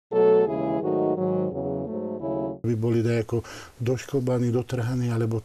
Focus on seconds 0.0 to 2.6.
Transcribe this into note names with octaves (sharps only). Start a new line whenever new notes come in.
B2 F#3 A3 F#4 A4
D#2 C#3 E3 G#3 E4 G#4
G#2 D#3 F#3 A3 D#4 F#4
G#2 D#3 F#3
E2 C#3 F#3
G#2 F#3 A3
D#2 C#3 F#3 A3 C#4 E4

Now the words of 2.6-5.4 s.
by boli dajako doškobaní, dotrhaní alebo